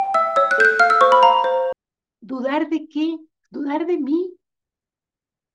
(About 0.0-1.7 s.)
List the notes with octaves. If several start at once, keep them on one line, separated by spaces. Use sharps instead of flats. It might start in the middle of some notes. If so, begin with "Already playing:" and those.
Already playing: G5
E5 E6
C#5 E6
F#6
A4 G6
F#6
F5 F6
E6
C5 C#6
B5
F5 A#5
C5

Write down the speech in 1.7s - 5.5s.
¿Dudar de qué? Dudar de mí.